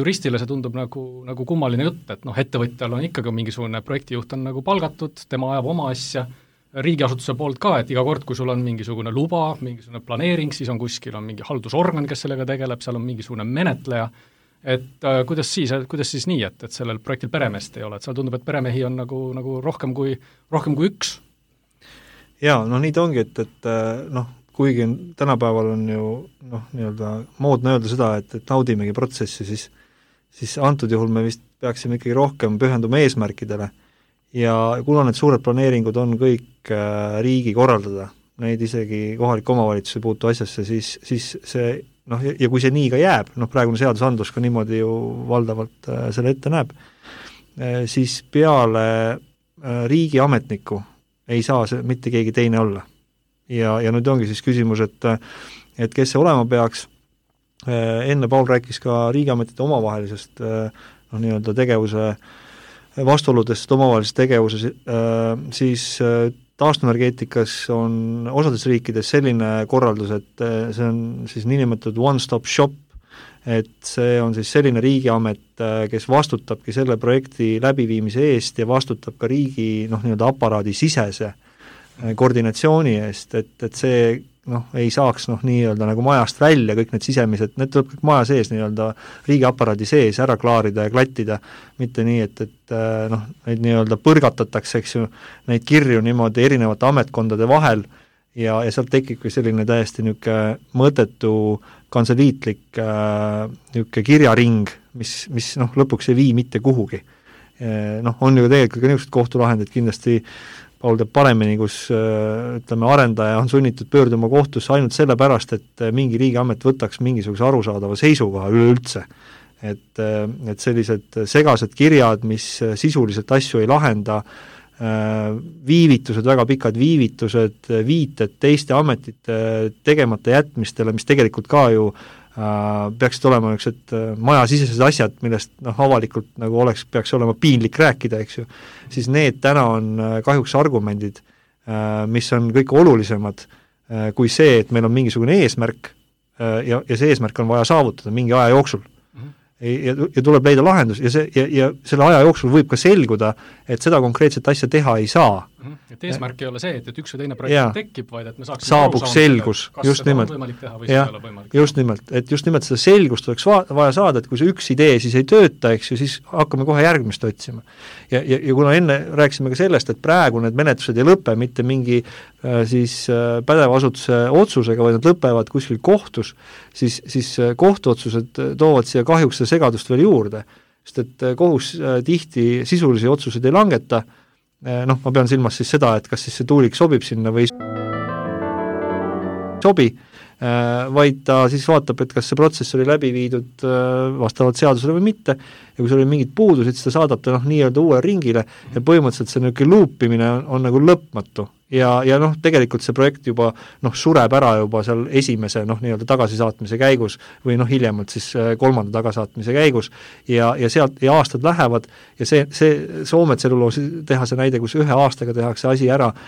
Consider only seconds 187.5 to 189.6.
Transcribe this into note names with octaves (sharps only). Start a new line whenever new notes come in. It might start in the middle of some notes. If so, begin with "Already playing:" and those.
Already playing: B3
A2 E5
B3 E5
E2 D5
A3 C5
F#2 E4
A3 D4
F#2 E4
F#3
D4
F#2 E4
G4
G3
F#4
F#2 D5
A3